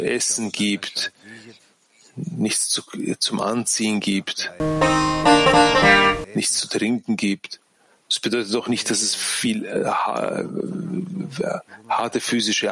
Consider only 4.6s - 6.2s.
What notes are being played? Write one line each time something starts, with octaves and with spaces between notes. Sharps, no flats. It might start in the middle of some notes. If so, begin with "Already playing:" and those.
Already playing: D#3
C4 D#4
A#3 D4
C4
A#3 D4
C4
G3 A#3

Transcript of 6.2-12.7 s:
nichts zu trinken gibt. Das bedeutet doch nicht, dass es viel äh, äh, harte physische